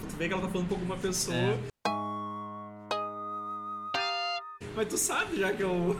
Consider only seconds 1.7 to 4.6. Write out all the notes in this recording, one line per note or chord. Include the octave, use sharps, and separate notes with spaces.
G#2 E5 G#5 C#6
G#4 D#5 D#6
G4 F5 A#5 A6 D#7